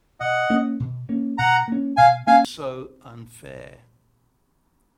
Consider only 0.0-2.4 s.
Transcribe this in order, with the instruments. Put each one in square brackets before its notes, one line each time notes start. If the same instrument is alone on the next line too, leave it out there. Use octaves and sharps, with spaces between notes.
[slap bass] B2 [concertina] D#5 F#5
[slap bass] A#3 C#4
B2
A#3 C#4
[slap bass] B2 [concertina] F#5 A#5
[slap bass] A#3 C#4
[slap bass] B2 [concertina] F5 G#5
[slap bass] A#3 C#4 [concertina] F5 G#5